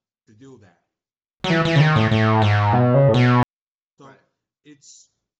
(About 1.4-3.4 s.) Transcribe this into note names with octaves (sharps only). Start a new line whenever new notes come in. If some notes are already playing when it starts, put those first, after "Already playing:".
F#3
E3
E3
C#3
D#3
A2
A2
G#2
B2
C#3
A2
B2